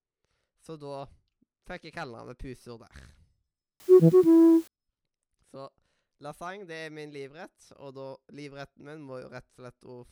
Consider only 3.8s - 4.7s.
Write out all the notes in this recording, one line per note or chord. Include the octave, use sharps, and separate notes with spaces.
F#4
E3
F#4
E4